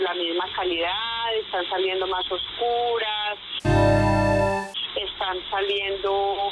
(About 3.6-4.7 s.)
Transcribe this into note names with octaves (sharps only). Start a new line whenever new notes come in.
G#1 C#3 G3 D#4 F4 A5